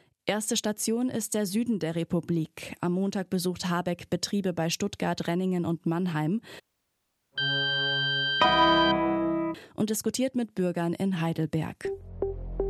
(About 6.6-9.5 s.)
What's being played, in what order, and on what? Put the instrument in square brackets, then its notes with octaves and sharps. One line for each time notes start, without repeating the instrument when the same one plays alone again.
[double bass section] C#3 [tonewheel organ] G6
[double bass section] C2 E3 [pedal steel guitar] E4 D#5 [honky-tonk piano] F#5 B5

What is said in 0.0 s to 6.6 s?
Erste Station ist der Süden der Republik. Am Montag besucht Habeck Betriebe bei Stuttgart, Renningen und Mannheim